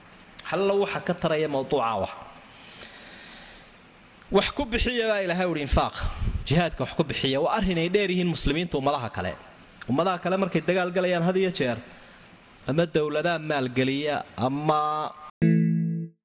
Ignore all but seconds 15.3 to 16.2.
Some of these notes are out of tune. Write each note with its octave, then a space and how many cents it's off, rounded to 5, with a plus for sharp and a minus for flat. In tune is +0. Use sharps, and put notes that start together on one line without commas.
E3 +5 A3 +0